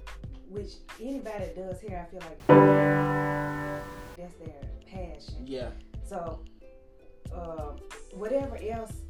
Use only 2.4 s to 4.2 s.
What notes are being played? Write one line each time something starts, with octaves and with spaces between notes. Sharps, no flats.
D3 G3 B4